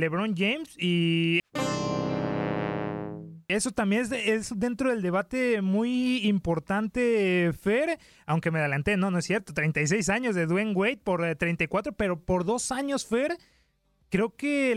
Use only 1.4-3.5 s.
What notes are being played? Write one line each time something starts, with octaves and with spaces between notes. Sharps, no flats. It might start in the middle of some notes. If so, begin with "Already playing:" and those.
C2 G#2 B2 E3 C4 D4